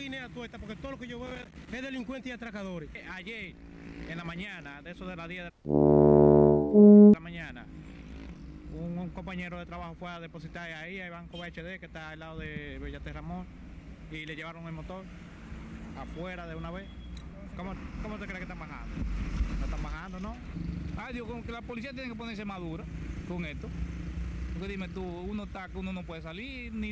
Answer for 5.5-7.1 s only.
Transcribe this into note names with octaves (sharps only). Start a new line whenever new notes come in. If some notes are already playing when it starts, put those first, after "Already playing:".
D2
G#3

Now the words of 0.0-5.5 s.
guinea tuesta porque todo lo que yo veo es delincuentes y atracadores. Ayer, en la mañana, de eso de las 10 de